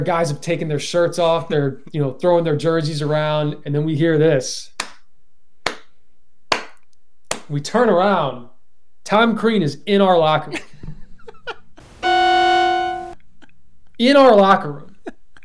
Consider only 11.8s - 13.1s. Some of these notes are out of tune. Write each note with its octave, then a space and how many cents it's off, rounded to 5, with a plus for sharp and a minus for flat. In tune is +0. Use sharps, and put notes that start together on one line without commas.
F4 +0 F#5 +0